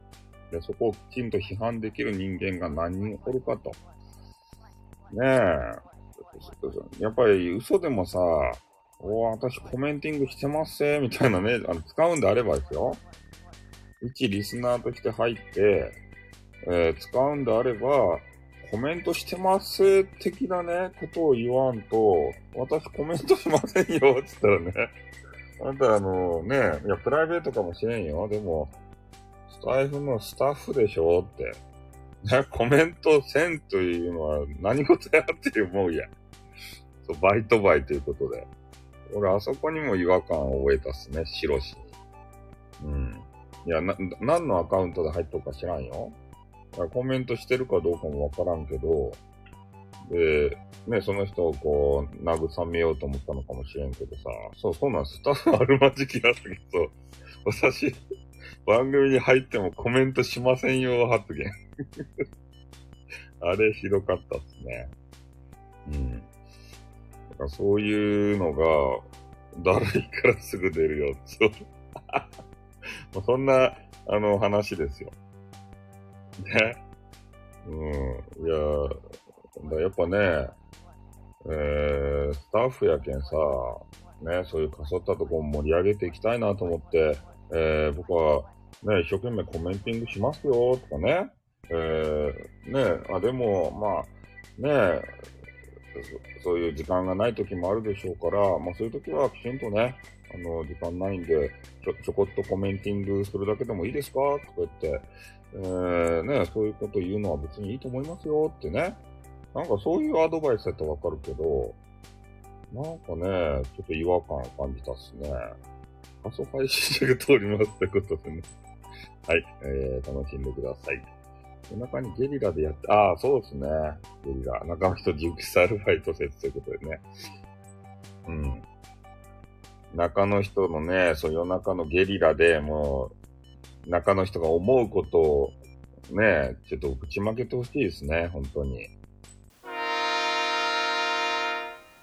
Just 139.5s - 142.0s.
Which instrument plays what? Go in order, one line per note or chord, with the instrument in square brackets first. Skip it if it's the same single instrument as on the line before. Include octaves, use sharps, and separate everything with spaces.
[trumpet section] C4 D#4 F4 A#4